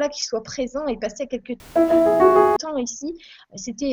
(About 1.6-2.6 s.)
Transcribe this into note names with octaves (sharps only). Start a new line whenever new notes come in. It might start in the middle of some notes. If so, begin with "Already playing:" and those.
E4
E4
G#4
F#4
G#4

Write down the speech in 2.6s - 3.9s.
temps ici, c'était